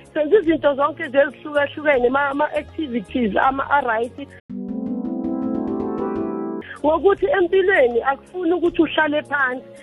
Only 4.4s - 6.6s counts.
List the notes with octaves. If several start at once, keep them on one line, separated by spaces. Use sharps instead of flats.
G3 B3
A3 C4
B3 D4
C4 E4
C4 E4
A3 C4
D4 F#4
E4 G4
F#4 A4
G4 B4
E4 G4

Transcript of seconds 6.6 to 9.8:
ngokuthi empilweni akufuni ukuthi uhlale phansi.